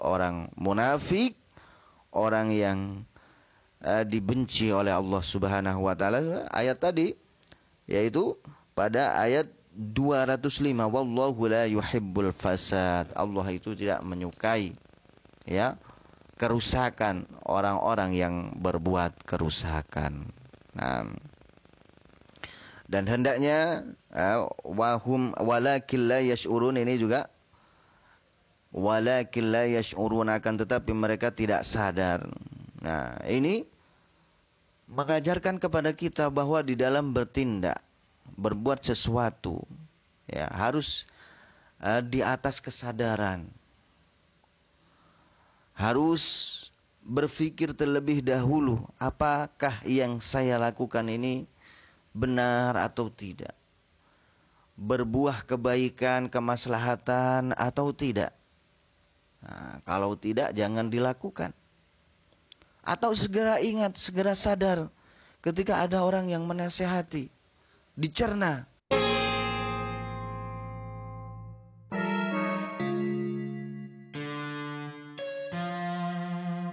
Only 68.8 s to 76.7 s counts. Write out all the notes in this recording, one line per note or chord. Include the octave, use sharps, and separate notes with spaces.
A1 F3 A#3 C4 G#4
F3 G3 A4 A#4 E5
A3 D#4 C#5 D#6
C#3 G#3 F4 B6
D3
C#5
F3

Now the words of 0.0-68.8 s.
orang munafik, orang yang uh, dibenci oleh Allah Subhanahu wa taala. Ayat tadi yaitu pada ayat 205 wallahu la yuhibbul fasad. Allah itu tidak menyukai ya kerusakan orang-orang yang berbuat kerusakan. Nah, dan hendaknya uh, wahum walakin la yash'urun ini juga walakin la yash'urun akan tetapi mereka tidak sadar. Nah, ini mengajarkan kepada kita bahwa di dalam bertindak, berbuat sesuatu ya harus uh, di atas kesadaran harus berpikir terlebih dahulu apakah yang saya lakukan ini benar atau tidak. Berbuah kebaikan, kemaslahatan atau tidak. Nah, kalau tidak jangan dilakukan. Atau segera ingat, segera sadar ketika ada orang yang menasehati. Dicerna